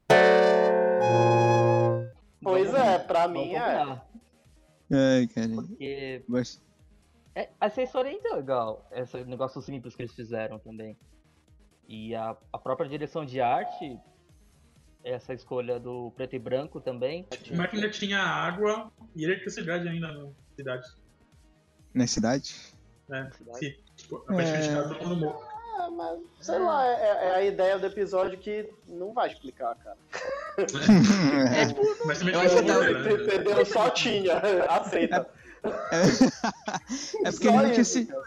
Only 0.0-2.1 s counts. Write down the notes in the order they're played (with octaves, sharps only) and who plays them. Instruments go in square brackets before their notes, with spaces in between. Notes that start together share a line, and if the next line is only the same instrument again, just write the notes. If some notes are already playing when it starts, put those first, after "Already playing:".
[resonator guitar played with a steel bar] F#3 A3 [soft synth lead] C5 [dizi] D5
[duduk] A#2 [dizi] G#5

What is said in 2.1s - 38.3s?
pois Vamos- é, pra mim é. Ai, cara. Porque Gosto. É, essa história é ainda legal, esse negócio simples que eles fizeram também. E a, a própria direção de arte, essa escolha do preto e branco também. A máquina tinha água e eletricidade ainda na cidade. Na cidade? Né? Cidade. Se, tipo, aparentemente É. todo mundo morto. É, mas, sei lá, é, é a ideia do episódio que não vai explicar, cara. É tipo, Mas também Eu tá- né? Entendeu? Só tinha. Aceita. É porque, não te isso, ci-